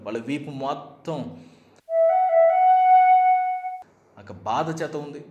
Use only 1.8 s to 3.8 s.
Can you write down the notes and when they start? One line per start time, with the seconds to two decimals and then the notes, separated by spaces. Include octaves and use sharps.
1.89 E5
2.09 F#5
2.29 E5
2.49 F#5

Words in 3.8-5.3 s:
ఒక బాధ చేత ఉంది.